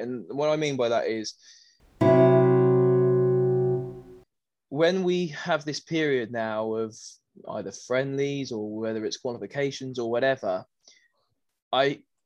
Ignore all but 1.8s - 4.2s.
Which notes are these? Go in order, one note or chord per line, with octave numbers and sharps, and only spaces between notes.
C3 F#3 E4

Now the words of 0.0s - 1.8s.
And what I mean by that is